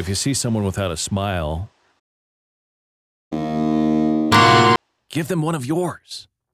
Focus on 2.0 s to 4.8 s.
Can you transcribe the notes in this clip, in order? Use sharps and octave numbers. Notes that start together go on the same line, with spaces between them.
D#2
A2 A#3 F4 F#4 C6